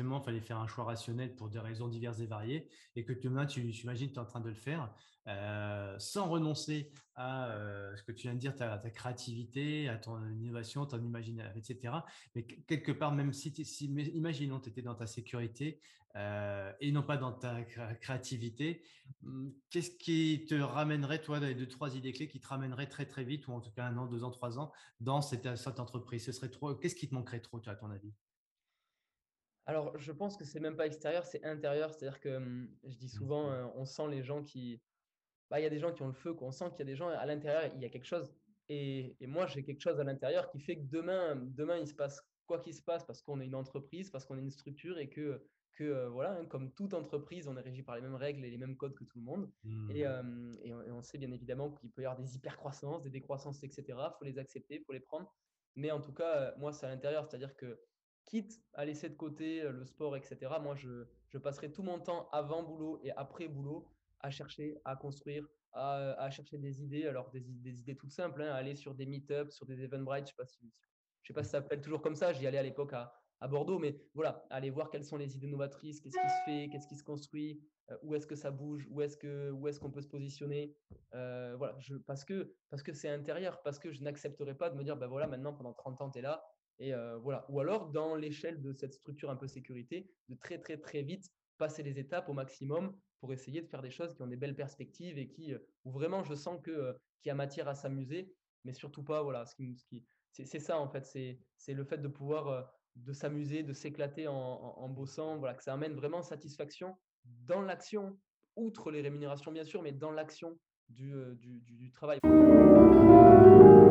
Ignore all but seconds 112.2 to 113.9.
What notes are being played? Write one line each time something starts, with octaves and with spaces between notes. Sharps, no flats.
D#2 D#4
D4
D#3 F#3 A3 D#4
D4
C2 E4
E4
A#2 G3
F4
G#2 F#4
G4
D#3 F#3 A#3
G#4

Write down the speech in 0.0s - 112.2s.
fallait faire un choix rationnel pour des raisons diverses et variées, et que demain tu, imagines tu es en train de le faire, euh, sans renoncer à euh, ce que tu viens de dire, ta, ta, créativité, à ton innovation, ton imagination, etc. Mais quelque part, même si, si imaginons tu étais dans ta sécurité euh, et non pas dans ta créativité, hum, qu'est-ce qui te ramènerait, toi, deux, trois idées clés qui te ramèneraient très très vite, ou en tout cas un an, deux ans, trois ans, dans cette, entreprise? Ce serait trop. Qu'est-ce qui te manquerait trop, à ton avis? Alors, je pense que c'est même pas extérieur, c'est intérieur. C'est-à-dire que hum, je dis souvent, euh, on sent les gens qui. Bah, il y a des gens qui ont le feu, qu'on sent qu'il y a des gens à l'intérieur, il y a quelque chose. Et, moi, j'ai quelque chose à l'intérieur qui fait que demain, demain, il se passe quoi qu'il se passe parce qu'on est une entreprise, parce qu'on est une structure et que, que euh, voilà, hein, comme toute entreprise, on est régi par les mêmes règles et les mêmes codes que tout le monde. Et, mmh. et, on, sait bien évidemment qu'il peut y avoir des hypercroissances, des décroissances, etc. Il faut les accepter, il faut les prendre. Mais en tout cas, moi, c'est à l'intérieur. C'est-à-dire que quitte à laisser de côté euh, le sport, etc., moi, je, je passerai tout mon temps avant boulot et après boulot à chercher, à construire, à, chercher des idées. Alors, des, des idées toutes simples, hein, aller sur des meet-ups, sur des Eventbrite. Je ne sais, pas si, sais pas si ça s'appelle toujours comme ça. J'y allais à l'époque à, à, Bordeaux, mais voilà, aller voir quelles sont les idées novatrices, qu'est-ce qui se fait, qu'est-ce qui se construit, euh, où est-ce que ça bouge, où est-ce qu'on est qu'on peut se positionner. Euh, voilà, je, parce que parce que c'est intérieur, parce que je n'accepterai pas de me dire, ben voilà, maintenant pendant 30 ans, tu es là, et euh, voilà. Ou alors, dans l'échelle de cette structure un peu sécurité, de très, très, très vite passer les étapes au maximum pour essayer de faire des choses qui ont des belles perspectives et qui, euh, où vraiment je sens que, euh, qu'il y a matière à s'amuser, mais surtout pas, voilà, ce qui, ce qui, c'est, ça en fait, c'est, le fait de pouvoir de s'amuser, de s'éclater en, en, bossant, voilà, que ça amène vraiment satisfaction dans l'action, outre les rémunérations bien sûr, mais dans l'action du, du, du, travail.